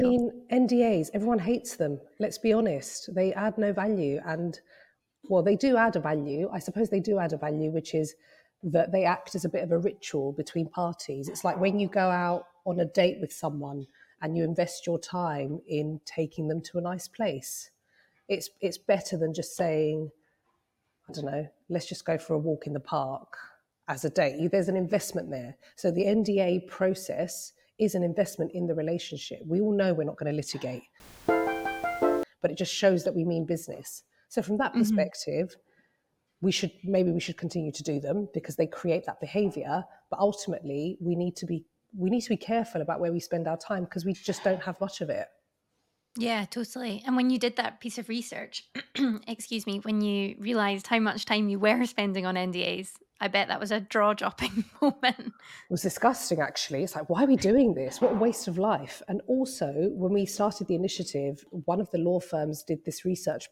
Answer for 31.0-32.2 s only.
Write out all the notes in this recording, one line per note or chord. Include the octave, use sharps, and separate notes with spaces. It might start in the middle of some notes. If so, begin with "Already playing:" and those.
E4 A4 C5 F5
G5
G5
F5
D4 F4 A4 C5 E5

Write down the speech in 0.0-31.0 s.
I cool. mean, NDAs. Everyone hates them. Let's be honest; they add no value, and well, they do add a value. I suppose they do add a value, which is that they act as a bit of a ritual between parties. It's like when you go out on a date with someone and you invest your time in taking them to a nice place. It's it's better than just saying I don't know, let's just go for a walk in the park as a date. There's an investment there. So the NDA process is an investment in the relationship. We all know we're not going to litigate,